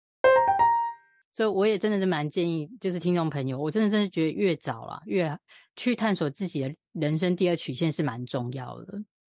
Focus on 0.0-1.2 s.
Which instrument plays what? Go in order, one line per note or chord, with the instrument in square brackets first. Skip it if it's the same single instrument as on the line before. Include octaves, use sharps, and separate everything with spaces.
[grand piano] C5
A#5
G5
A#5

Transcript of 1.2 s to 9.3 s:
所以我也真的是蛮建议，就是听众朋友，我真的真的觉得越早啦，越去探索自己的人生第二曲线是蛮重要的，